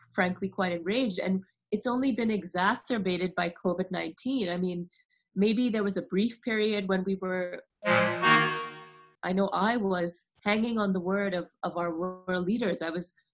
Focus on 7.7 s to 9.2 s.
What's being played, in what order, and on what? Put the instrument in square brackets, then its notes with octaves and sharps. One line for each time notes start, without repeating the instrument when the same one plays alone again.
[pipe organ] A#2 F3 G#3
D#3 A#3 D#4 F#4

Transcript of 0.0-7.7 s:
frankly quite enraged, and it's only been exacerbated by COVID nineteen. I mean, maybe there was a brief period when we were.